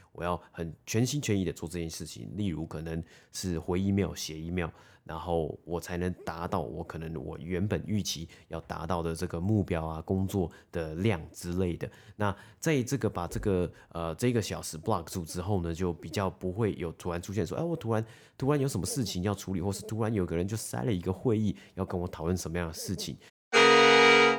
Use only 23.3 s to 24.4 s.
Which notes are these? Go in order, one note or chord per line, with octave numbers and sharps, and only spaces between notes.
C#3 A#3 G#4 A#4 B4 F#5